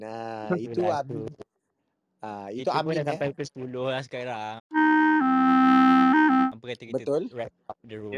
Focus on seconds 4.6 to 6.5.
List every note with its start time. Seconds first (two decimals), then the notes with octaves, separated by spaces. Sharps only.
4.74 D#4
5.21 C4
6.14 D#4
6.29 C4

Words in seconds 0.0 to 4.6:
Ah itu Amin. tu. Ah itu pun Amin dah eh. sampai pukul 10 lah sekarang.